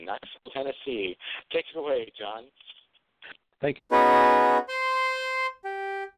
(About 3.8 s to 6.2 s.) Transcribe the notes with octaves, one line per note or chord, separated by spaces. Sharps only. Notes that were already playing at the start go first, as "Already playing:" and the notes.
B3 C#4 D#4 F#4 G#4 B4
C5 C6
G4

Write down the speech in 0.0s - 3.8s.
Knoxville, Tennessee. Take it away, Jon. Thank